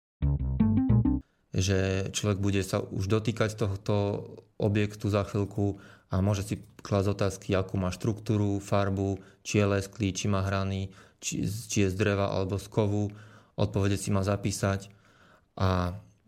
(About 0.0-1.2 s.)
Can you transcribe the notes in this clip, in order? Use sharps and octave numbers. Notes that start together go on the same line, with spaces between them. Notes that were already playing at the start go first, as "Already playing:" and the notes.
C#2
C2
G1 A3
C4
B1 A#2 G#3
C2 C4 D4